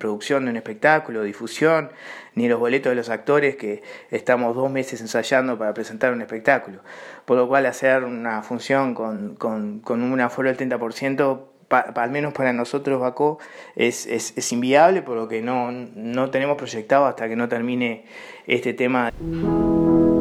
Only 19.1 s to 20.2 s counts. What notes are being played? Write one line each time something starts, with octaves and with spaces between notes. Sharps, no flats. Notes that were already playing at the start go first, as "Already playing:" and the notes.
E3
G#3 B3 E4 G#4
E3
G#3 B3 E4 G#4